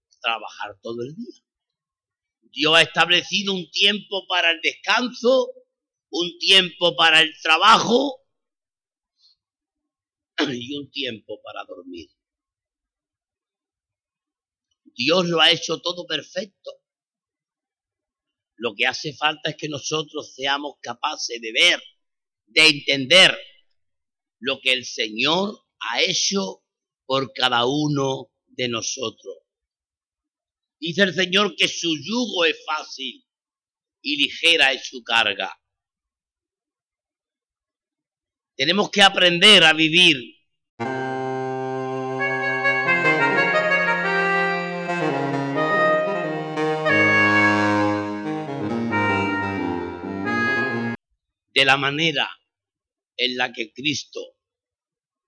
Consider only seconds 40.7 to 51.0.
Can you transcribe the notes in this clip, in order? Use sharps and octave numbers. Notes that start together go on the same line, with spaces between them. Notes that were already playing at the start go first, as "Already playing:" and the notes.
A#2
C3
C#5
C#5
C#5
F3 C5
D#3 C5
C#3 A#4
G3
F3 C#5
D#5
C#5
A#4
G4
F3
D#3
C#3
C#3
D#3 D#5
G3
F3
G3
F3
D#3
D#3
D#5
G#2 C#5
D#3
C#3
G#2
A#2
G#2 A#4
G2
G2
F2
F2
G2
A#2 G#4
C3
A#2
C3
A#2